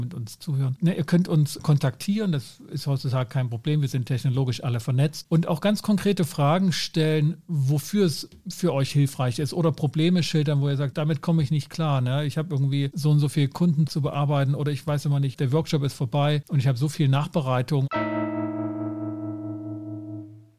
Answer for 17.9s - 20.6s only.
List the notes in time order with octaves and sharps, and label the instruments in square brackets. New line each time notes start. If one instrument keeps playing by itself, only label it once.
[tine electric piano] A2 D#4 E5 E6